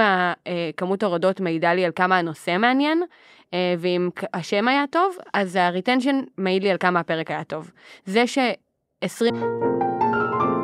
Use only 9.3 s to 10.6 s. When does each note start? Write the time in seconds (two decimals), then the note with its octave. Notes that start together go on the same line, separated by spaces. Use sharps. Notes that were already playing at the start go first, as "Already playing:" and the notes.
Already playing: A#2 A#4
9.41 A#4
9.61 F3 A3 C4 A#4
9.81 G5
10.01 A#2 A5
10.13 F6
10.20 E6
10.32 C6
10.40 F3 A3 C4 D6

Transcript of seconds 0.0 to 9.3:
אה, כמות הורדות מעידה לי על כמה הנושא מעניין, אה, ואם השם היה טוב, אז ה-retension מעיד לי על כמה הפרק היה טוב. זה ש-20